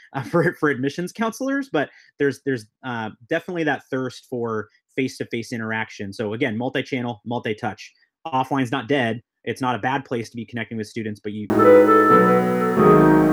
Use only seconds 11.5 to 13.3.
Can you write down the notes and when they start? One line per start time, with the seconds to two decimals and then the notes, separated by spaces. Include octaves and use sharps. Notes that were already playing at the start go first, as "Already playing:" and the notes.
Already playing: A2 G#3 D#4 F#4
11.59 A4
11.64 B4
11.87 A4
12.10 B2 F#3 B3 A4
12.26 B4
12.59 A4
12.76 G#1 G#2 D#3 F#3 A3 G#4
12.99 D#4